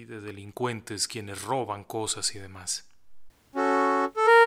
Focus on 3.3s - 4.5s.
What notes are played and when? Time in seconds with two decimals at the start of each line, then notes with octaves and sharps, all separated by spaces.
3.55 C#4 F#4 A4
4.16 A4
4.27 A#4